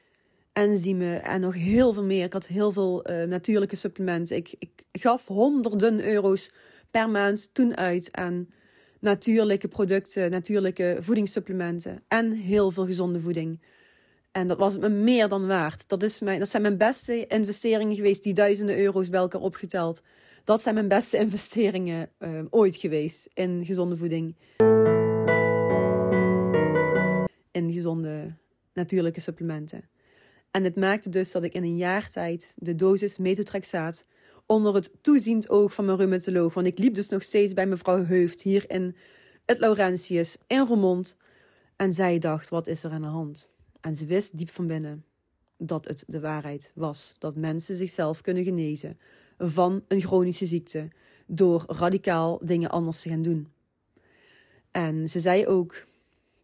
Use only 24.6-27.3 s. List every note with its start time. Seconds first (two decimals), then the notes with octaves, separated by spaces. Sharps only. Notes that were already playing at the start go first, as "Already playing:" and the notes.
Already playing: A2 A4
24.85 E3
25.27 E3 B4
25.69 F#2
26.11 F#3 B4
26.54 D#3 A#4
26.75 B4
26.95 F#2 B4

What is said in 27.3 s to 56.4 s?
in gezonde natuurlijke supplementen. En het maakte dus dat ik in een jaar tijd de dosis metotrexaat onder het toeziend oog van mijn rheumatoloog, want ik liep dus nog steeds bij mevrouw Heuft hier in het Laurentius in Roermond. En zij dacht, wat is er aan de hand? En ze wist diep van binnen dat het de waarheid was. Dat mensen zichzelf kunnen genezen van een chronische ziekte door radicaal dingen anders te gaan doen. En ze zei ook,